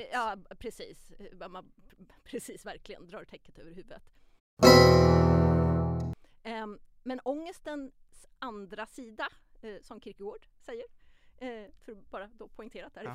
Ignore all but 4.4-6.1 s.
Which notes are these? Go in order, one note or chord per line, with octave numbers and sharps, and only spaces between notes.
E2 B2 C4 B5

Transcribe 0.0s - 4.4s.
Eh, Ja, precis. Man, precis, verkligen. Drar täcket över huvudet.